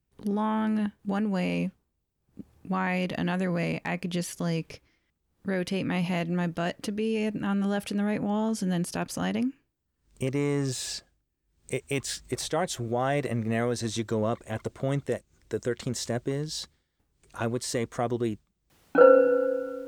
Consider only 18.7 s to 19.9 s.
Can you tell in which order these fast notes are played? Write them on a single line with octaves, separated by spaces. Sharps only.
C#4 B4 C5